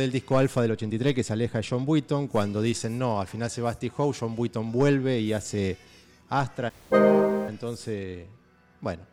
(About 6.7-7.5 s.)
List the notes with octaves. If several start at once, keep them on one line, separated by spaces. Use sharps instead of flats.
C3 D#3 G#3 C5 D#5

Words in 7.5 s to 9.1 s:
entonces, bueno,